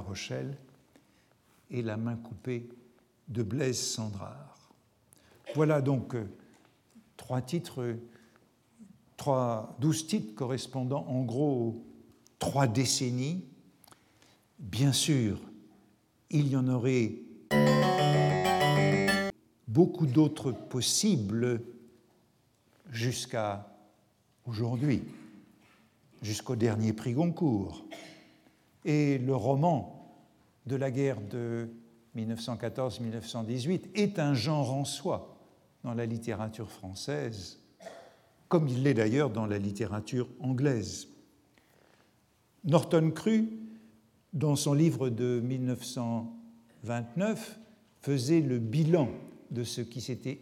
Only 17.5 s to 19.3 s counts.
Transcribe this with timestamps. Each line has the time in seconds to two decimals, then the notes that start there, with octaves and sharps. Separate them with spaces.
17.51 D2 B5
17.67 C4
17.82 F#3
17.98 D3
18.13 F#2
18.30 F#2
18.45 F#3 G5
18.60 D3 B5
18.76 G2
18.92 G2
19.08 G3 A5